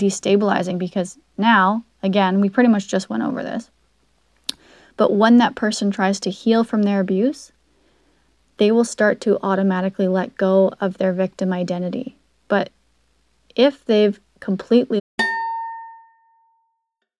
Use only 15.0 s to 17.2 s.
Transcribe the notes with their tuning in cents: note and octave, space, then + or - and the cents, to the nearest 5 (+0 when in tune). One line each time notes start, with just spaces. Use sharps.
A#5 -40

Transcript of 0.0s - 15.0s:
destabilizing because now, again, we pretty much just went over this. But when that person tries to heal from their abuse, they will start to automatically let go of their victim identity. But if they've completely